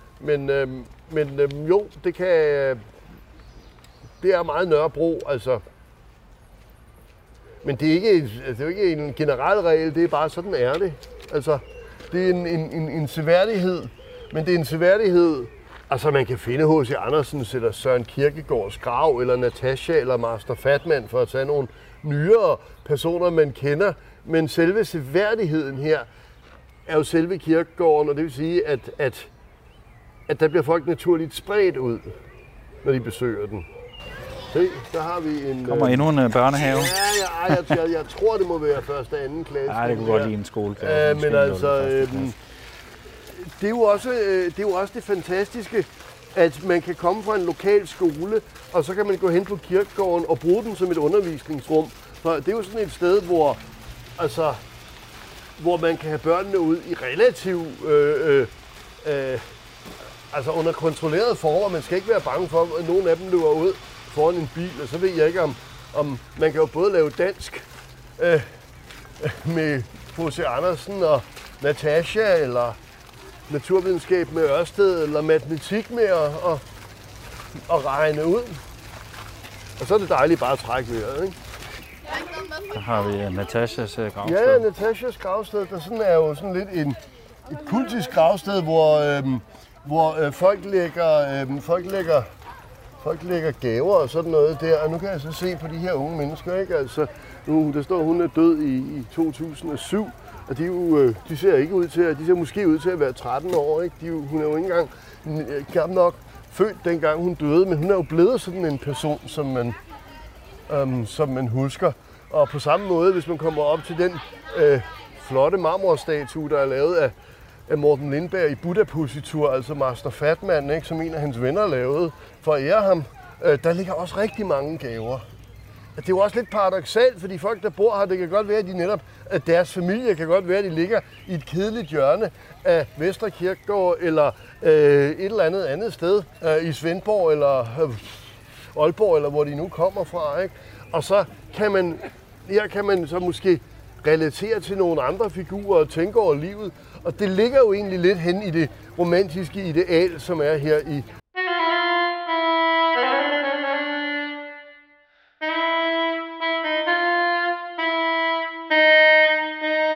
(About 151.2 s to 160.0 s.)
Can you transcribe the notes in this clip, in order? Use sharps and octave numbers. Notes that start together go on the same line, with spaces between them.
F#4
F4
E4
F4
E4
B3
C4
C#4
D4
D4
C#4
D4
C#4
D4
D#4
E4
E4
D#4
F4
E4
D#4
D#4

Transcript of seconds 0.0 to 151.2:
men øh, men øh, jo, det kan... Øh, det er meget Nørrebro, altså. Men det er, ikke, altså, det er jo ikke en generel regel, det er bare sådan er det. Altså, det er en, en, en, en seværdighed, men det er en seværdighed, altså man kan finde H.C. Andersens eller Søren Kierkegaards grav, eller Natasha eller Master Fatman, for at tage nogle nyere personer, man kender. Men selve seværdigheden her er jo selve kirkegården, og det vil sige, at, at, at der bliver folk naturligt spredt ud, når de besøger den. Se, der har vi en... Kommer øh, endnu en øh, børnehave. Ja, jeg, jeg, jeg, jeg tror, det må være første og anden klasse. Nej, det kunne godt lide en skole. Ja, men altså, øhm, det, er jo også, øh, det er jo også det fantastiske, at man kan komme fra en lokal skole, og så kan man gå hen på kirkegården og bruge den som et undervisningsrum. For det er jo sådan et sted, hvor, altså, hvor man kan have børnene ud i relativt, øh, øh, øh, altså under kontrolleret former. Man skal ikke være bange for, at nogen af dem løber ud foran en bil, og så ved jeg ikke, om, om man kan jo både lave dansk øh, med H.C. Andersen og Natasha, eller naturvidenskab med Ørsted, eller matematik med at, at, at regne ud. Og så er det dejligt bare at trække vejret, ikke? Så har vi øh, Natashas øh, gravsted. Ja, Natashas gravsted, der sådan er jo sådan lidt en, et kultisk gravsted, hvor, øhm, hvor øh, folk, lægger, øhm, folk, lægger, folk lægger gaver og sådan noget der. Og nu kan jeg så se på de her unge mennesker, ikke? Altså, nu, der står, hun er død i, i 2007, og de, er jo, øh, de ser ikke ud til, at de ser måske ud til at være 13 år, ikke? De, hun er jo ikke engang øh, gammel nok født, dengang hun døde, men hun er jo blevet sådan en person, som man, øhm, som man husker. Og på samme måde, hvis man kommer op til den øh, flotte marmorstatue, der er lavet af, af Morten Lindberg i Buddha-positur, altså Master Fatman, ikke, som en af hans venner lavede for at ære ham, øh, der ligger også rigtig mange gaver. Det er jo også lidt paradoxalt, fordi folk, der bor her, det kan godt være, at de netop, at deres familie kan godt være, at de ligger i et kedeligt hjørne af Vestre Kirkegård, eller øh, et eller andet andet sted øh, i Svendborg, eller øh, Aalborg, eller hvor de nu kommer fra. Ikke? Og så kan man, her kan man så måske relatere til nogle andre figurer og tænke over livet. Og det ligger jo egentlig lidt hen i det romantiske ideal, som er her i,